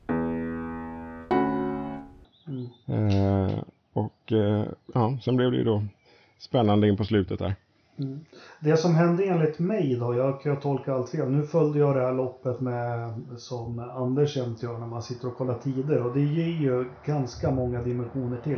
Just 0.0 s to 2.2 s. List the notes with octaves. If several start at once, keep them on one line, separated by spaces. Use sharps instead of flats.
E2
D2 C#4 F#4 F#5 B5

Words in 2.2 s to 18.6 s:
Mm. Eh, och eh, ja, sen blev det ju då spännande in på slutet där. Mm. Det som hände enligt mig då, jag kan ju tolka allt fel. Nu följde jag det här loppet med, som Anders jämt gör när man sitter och kollar tider och det ger ju ganska många dimensioner till.